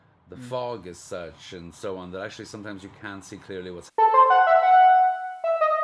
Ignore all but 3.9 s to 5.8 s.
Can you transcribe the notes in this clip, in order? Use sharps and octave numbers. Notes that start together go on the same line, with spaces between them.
A4
C5
F#5
E5
F#5
E5
D#5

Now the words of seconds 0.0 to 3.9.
the fog is such and so on that actually sometimes you can't see clearly what's